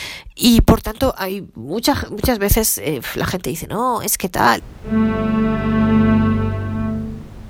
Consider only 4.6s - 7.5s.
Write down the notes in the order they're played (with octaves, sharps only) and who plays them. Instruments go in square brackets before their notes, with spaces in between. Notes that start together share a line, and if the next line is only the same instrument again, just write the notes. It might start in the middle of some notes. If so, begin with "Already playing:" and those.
[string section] G1 A3